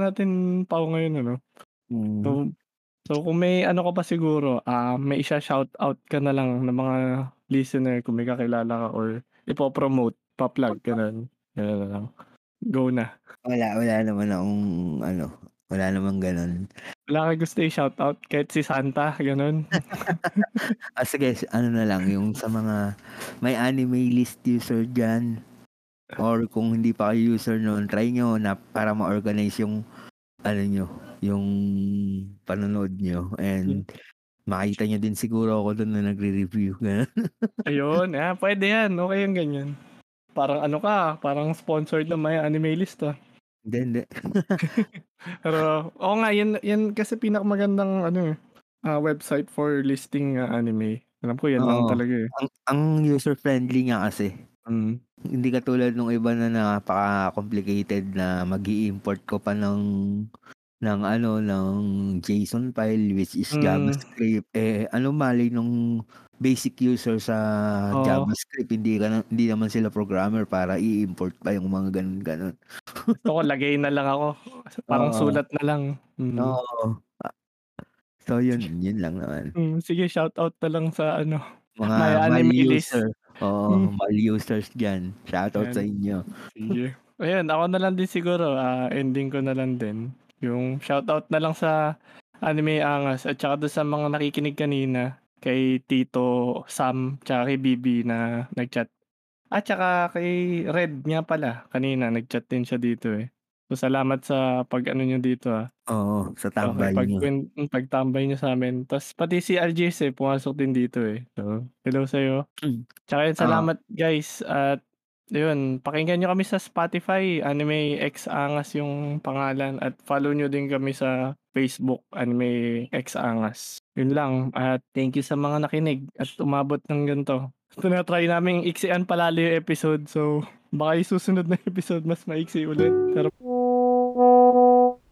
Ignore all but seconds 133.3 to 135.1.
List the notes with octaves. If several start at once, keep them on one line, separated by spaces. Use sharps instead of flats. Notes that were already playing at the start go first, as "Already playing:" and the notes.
B3
B3
B3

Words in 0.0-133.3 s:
natin pa ngayon, ano? Mm. So, so kung may ano ka pa siguro, ah may isa-shout out ka na lang ng mga listener kung may kakilala ka or ipo-promote, pa-plug, ganun. Ganun na lang. Go na. Wala, wala naman akong ano, wala namang ganun. Wala ka gusto i-shoutout kahit si Santa, ganun. Ah, sige, ano na lang, yung sa mga may anime list user dyan, or kung hindi pa kayo user noon, try nyo na para ma-organize yung ano nyo, yung panonood nyo. And makita nyo din siguro ako doon na nagre-review. Ayun, ah, pwede yan. Okay yung ganyan. Parang ano ka, parang sponsored na may anime list ah. Hindi, hindi. Pero, oo nga, yan, yan kasi pinakamagandang ano ah, website for listing ah, anime. Alam ko yan lang Oo. talaga eh. Ang, ang user-friendly nga kasi. Mm. Hindi katulad nung iba na napaka-complicated na mag import ko pa ng ng ano ng JSON file which is Mm. JavaScript eh ano mali nung basic user sa Oo. JavaScript hindi ka na- hindi naman sila programmer para i-import pa yung mga ganun ganun. Gusto ko, lagay na lang ako. Parang Oo. sulat na lang. Mm. Oo. So yun, yun lang naman. Mm, sige, shoutout na lang sa ano. Mga anime list. user. Oo, Mm. mali users diyan. Shoutout Yan. sa inyo. Sige. Ayun, ako na lang din siguro. ah, ending ko na lang din. Yung shoutout na lang sa Anime Angas at saka sa mga nakikinig kanina kay Tito Sam tsaka kay Bibi na nagchat. At saka kay Red nga pala kanina nagchat din siya dito eh. So salamat sa pag ano nyo dito ah. Oo, sa tambay pag, niyo. pag, pagtambay nyo sa amin. Tapos pati si RJS eh, pumasok din dito eh. So, hello sa'yo. Mm. Tsaka yun, salamat guys. At yun, pakinggan nyo kami sa Spotify, Anime X Angas yung pangalan. At follow nyo din kami sa Facebook, Anime X Angas. Yun lang. At thank you sa mga nakinig at umabot ng ganito. Tinatry namin iksian palalo yung episode. So, baka yung susunod na episode mas maiksi ulit. Pero